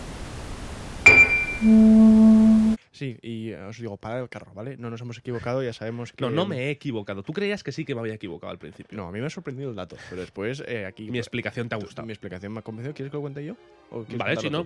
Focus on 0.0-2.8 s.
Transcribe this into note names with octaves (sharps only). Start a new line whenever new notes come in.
D7
A3